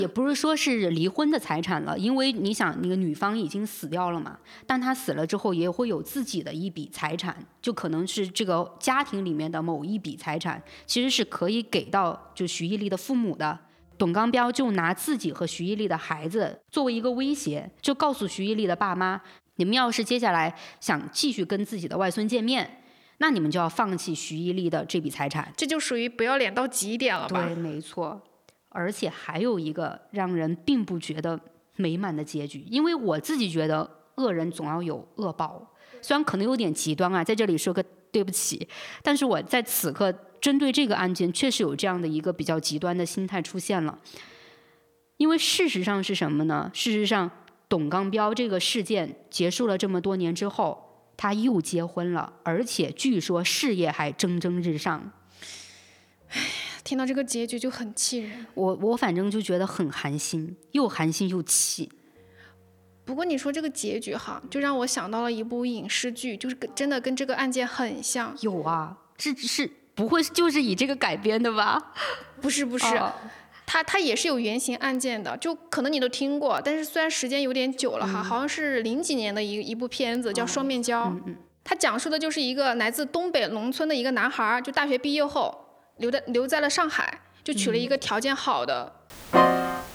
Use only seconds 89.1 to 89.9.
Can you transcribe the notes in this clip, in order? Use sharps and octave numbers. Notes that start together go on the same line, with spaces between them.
F3 C4 F#4 D5 D#5 C6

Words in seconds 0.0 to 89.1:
也不是说是离婚的财产了，因为你想，那个女方已经死掉了嘛，但她死了之后也会有自己的一笔财产，就可能是这个家庭里面的某一笔财产，其实是可以给到就徐艺丽的父母的。董刚彪就拿自己和徐艺丽的孩子作为一个威胁，就告诉徐艺丽的爸妈，你们要是接下来想继续跟自己的外孙见面。那你们就要放弃徐一丽的这笔财产，这就属于不要脸到极点了吧？对，没错。而且还有一个让人并不觉得美满的结局，因为我自己觉得恶人总要有恶报，虽然可能有点极端啊，在这里说个对不起，但是我在此刻针对这个案件，确实有这样的一个比较极端的心态出现了。因为事实上是什么呢？事实上，董刚彪这个事件结束了这么多年之后。他又结婚了，而且据说事业还蒸蒸日上。哎呀，听到这个结局就很气人。我我反正就觉得很寒心，又寒心又气。不过你说这个结局哈，就让我想到了一部影视剧，就是跟真的跟这个案件很像。有啊，是是不会就是以这个改编的吧？不是不是。它它也是有原型案件的，就可能你都听过，但是虽然时间有点久了哈，好像是零几年的一一部片子叫《双面胶》，它讲述的就是一个来自东北农村的一个男孩，就大学毕业后留在留在了上海，就娶了一个条件好的